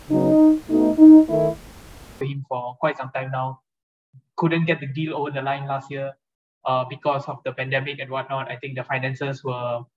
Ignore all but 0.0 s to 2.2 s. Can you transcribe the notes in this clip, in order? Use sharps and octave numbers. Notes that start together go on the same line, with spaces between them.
C#3 F#3 B3 D#4
B2 A3 D#4
D#4
D#3 A3 E4